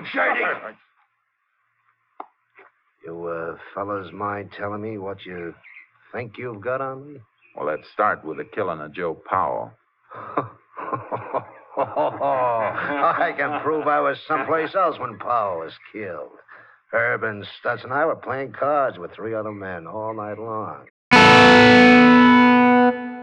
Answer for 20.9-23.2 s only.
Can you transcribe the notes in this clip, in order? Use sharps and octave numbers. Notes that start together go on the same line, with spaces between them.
B3 A4